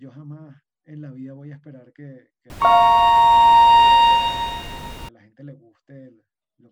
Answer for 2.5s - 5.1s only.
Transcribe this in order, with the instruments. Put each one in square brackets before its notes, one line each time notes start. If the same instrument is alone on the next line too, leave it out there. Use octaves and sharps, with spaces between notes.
[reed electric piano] F5 C#6 [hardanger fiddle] A#5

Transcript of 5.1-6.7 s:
a la gente le guste el- lo